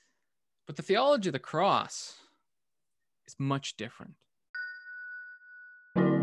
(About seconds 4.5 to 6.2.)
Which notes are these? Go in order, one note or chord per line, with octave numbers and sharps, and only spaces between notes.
F#6
D3 F#3 C4 E4 F#4 D5